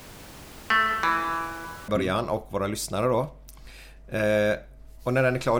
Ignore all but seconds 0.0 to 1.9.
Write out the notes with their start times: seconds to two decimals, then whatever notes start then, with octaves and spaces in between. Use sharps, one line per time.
0.70 A3
1.03 E3